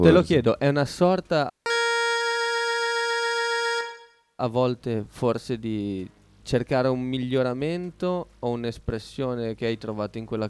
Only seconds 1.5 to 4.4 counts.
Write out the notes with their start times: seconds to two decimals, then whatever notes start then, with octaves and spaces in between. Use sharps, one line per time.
1.66 A#4 G#6